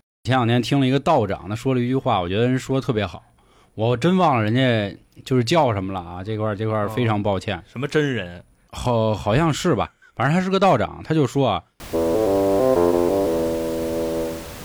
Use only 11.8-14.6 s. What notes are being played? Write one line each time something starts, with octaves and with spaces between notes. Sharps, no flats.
E2
A2
G2
C3
F2
F2
G2
E2